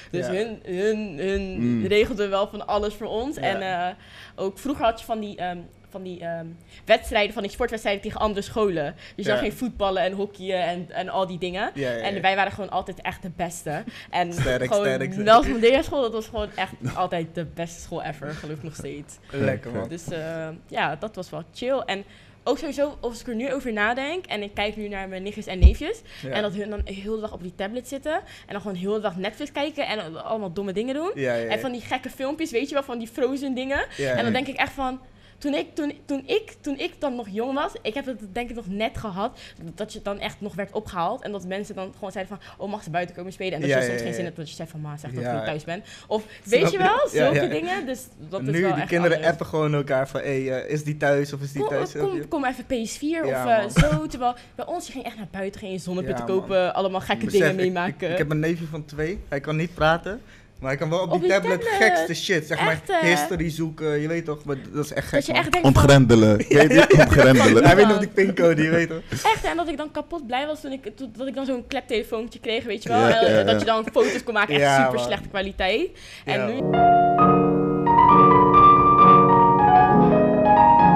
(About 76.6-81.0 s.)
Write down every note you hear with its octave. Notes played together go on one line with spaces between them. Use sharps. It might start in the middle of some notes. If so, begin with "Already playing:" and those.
Already playing: D3 F#3 A#3 D#5
F5
D3 F#3 A#3 D#6
A#5
B5
D3 F#3 A#3 D6
B5
D6
D6
D3 F#3 A#3 D6
A#5
G#5
F#5
G#5
D3 F3 G#3 B3
D#5
D#5
G#5
A#5
D3 F3 G#5